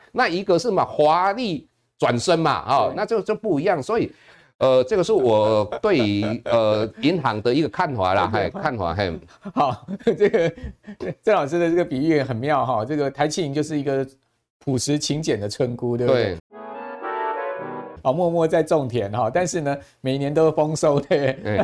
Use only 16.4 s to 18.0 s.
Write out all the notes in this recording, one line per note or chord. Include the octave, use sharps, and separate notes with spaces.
A2 A3 B3 G#4
A#3 B3 C#4 A5
D4 E4 F#4 G4 A4 A#4
F4 A4 B4 C#5
B2 D#3 G3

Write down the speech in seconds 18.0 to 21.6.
啊，默默在种田哈，但是呢，每年都丰收，对。